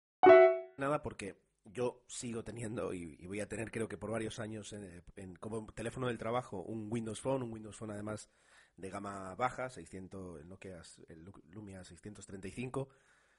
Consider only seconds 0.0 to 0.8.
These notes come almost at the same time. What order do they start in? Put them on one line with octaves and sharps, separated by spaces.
F#5 F#4 E5